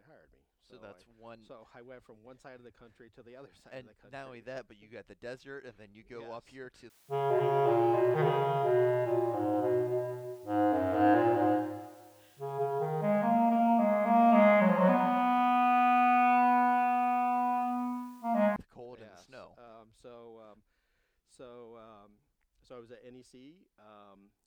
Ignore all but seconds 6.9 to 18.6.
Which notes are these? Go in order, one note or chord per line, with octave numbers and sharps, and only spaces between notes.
C#3
B2
C#3
A#2
B2
D#3
C#3
B2
A#2
G#2
B2
B2
G#2
F#2
G#2
A#2
G#2
C#3
C#3
D#3
G#3
A#3
A#3
G#3
A#3
G#3
F#3
F3
F#3
B3
A#3
G#3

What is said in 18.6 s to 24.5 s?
the cold and the snow. Um, so, um, so, um, so I was at NEC um,